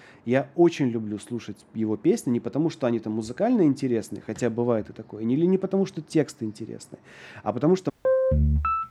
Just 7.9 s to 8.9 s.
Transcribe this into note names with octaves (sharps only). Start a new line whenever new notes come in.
C5
D2
E6